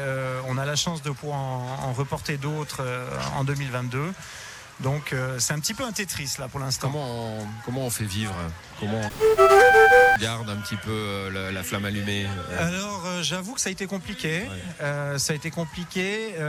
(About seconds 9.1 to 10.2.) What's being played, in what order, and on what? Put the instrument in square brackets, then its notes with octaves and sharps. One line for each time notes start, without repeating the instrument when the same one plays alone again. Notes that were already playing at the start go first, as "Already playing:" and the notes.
[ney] A4
[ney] G4 [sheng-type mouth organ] E5
[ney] G4
[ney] B4 [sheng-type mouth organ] G5
[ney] A4
B4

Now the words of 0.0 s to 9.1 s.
Euh, on a la chance de pouvoir en, en reporter d'autres euh, en 2022. Donc, euh, c'est un petit peu un Tetris là pour l'instant. Comment on, comment on fait vivre Comment on